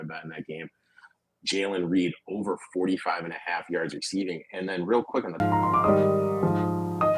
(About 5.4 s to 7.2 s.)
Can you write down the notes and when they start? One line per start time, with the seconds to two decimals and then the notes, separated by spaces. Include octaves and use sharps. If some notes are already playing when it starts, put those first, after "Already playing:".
Already playing: G#2 F3 F5 F6
5.52 A#5
5.63 C6
5.74 D6
5.84 G#2 D#3 G3 D#5 D#6
6.43 G#2 F3
7.01 D#5 D#6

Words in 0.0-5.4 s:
bet in that game. Jalen Reed over 45 and a half yards receiving. And then real quick on the